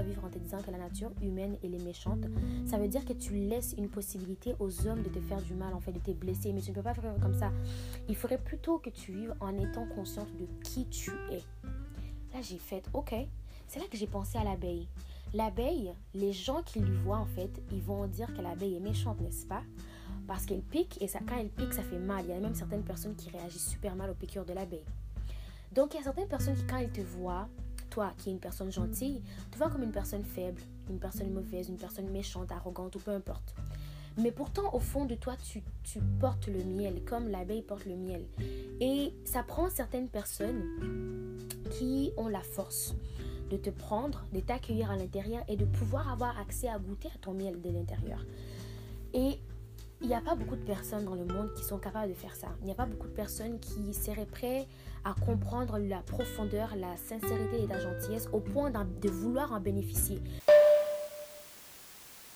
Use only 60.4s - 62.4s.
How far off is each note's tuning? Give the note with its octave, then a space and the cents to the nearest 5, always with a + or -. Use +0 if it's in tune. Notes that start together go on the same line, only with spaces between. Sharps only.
D5 +20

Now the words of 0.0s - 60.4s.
vivre en te disant que la nature humaine, elle est méchante, ça veut dire que tu laisses une possibilité aux hommes de te faire du mal, en fait, de te blesser. Mais tu ne peux pas vivre comme ça. Il faudrait plutôt que tu vives en étant consciente de qui tu es. Là, j'ai fait, ok. C'est là que j'ai pensé à l'abeille. L'abeille, les gens qui lui voient en fait, ils vont dire que l'abeille est méchante, n'est-ce pas? Parce qu'elle pique et ça, quand elle pique, ça fait mal. Il y a même certaines personnes qui réagissent super mal aux piqûres de l'abeille. Donc il y a certaines personnes qui, quand elles te voient, toi qui es une personne gentille, te voient comme une personne faible, une personne mauvaise, une personne méchante, arrogante ou peu importe. Mais pourtant, au fond de toi, tu, tu portes le miel, comme l'abeille porte le miel. Et ça prend certaines personnes qui ont la force de te prendre, de t'accueillir à l'intérieur et de pouvoir avoir accès à goûter à ton miel de l'intérieur. Et il n'y a pas beaucoup de personnes dans le monde qui sont capables de faire ça. Il n'y a pas beaucoup de personnes qui seraient prêtes à comprendre la profondeur, la sincérité et la gentillesse au point de vouloir en bénéficier.